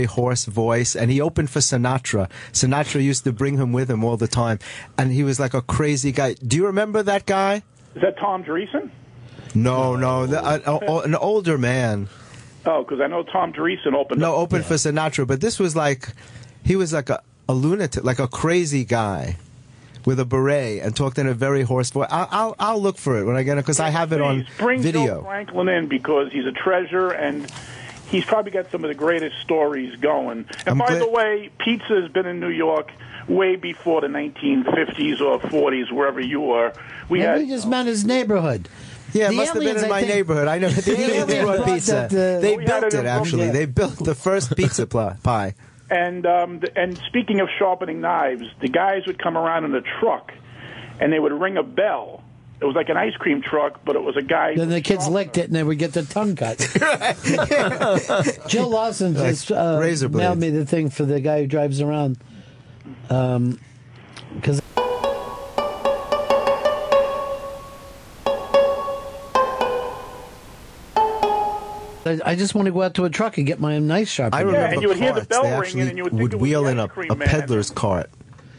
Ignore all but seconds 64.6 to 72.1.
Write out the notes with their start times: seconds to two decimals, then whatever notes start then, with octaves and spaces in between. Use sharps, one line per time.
64.77 B4
65.04 C#5
65.58 D5
65.85 C#5
66.12 D5
66.30 C#5
66.47 C#5
66.65 D5
66.92 C#5
68.26 C#5
68.54 C#5
69.35 C5
69.61 B4
70.96 A4
71.23 G#4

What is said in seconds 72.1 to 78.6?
I, I just want to go out to a truck and get my knife sharp. I remember carts. they actually would wheel in a, a peddler's cart,